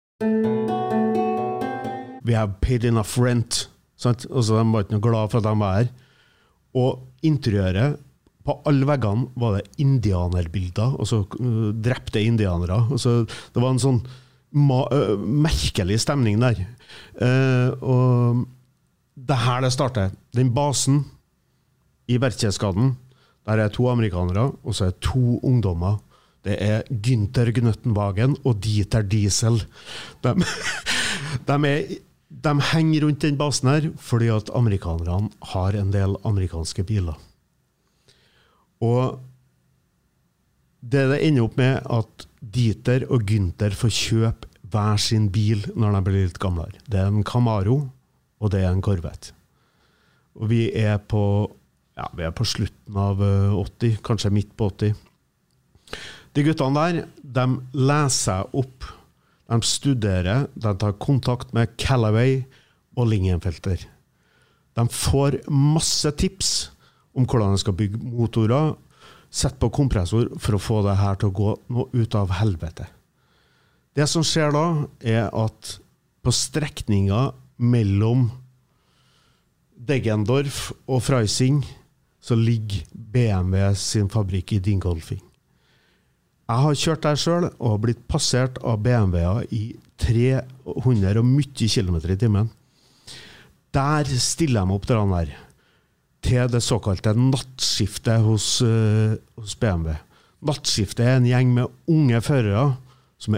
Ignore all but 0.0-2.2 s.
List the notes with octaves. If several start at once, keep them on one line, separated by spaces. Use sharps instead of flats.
A3
B2
F#4
A3
F#4
B2
C4
C4